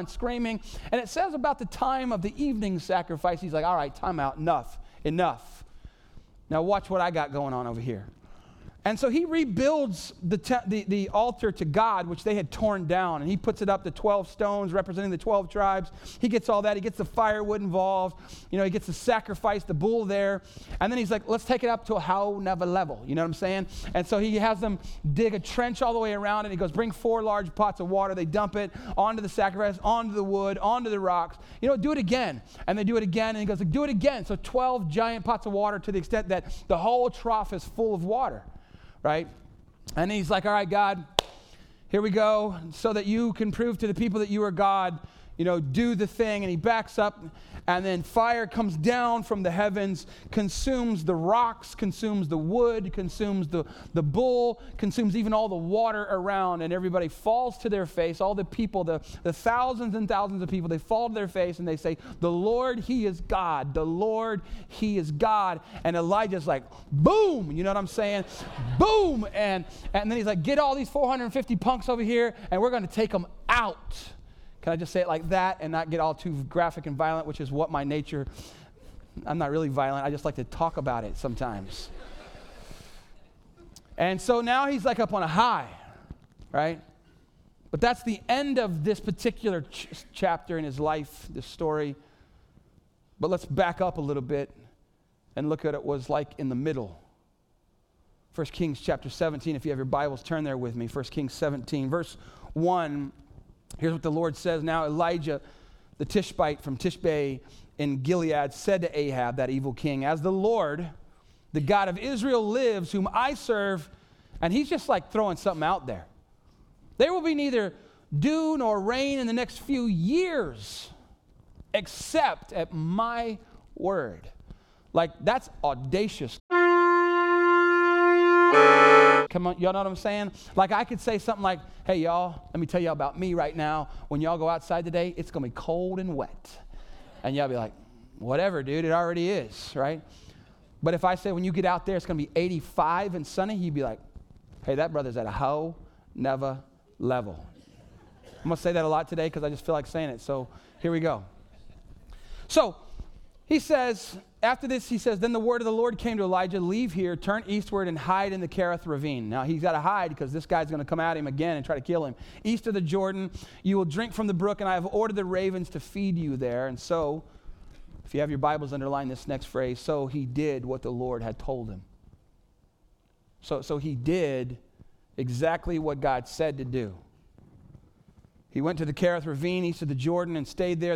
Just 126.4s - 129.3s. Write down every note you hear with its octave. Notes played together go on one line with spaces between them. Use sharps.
F4
D3 C#4 G#4 A4 B4